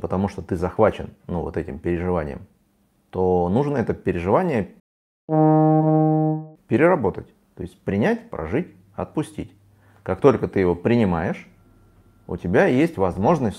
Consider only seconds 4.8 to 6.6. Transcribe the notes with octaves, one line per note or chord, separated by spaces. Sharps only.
D#3
D#3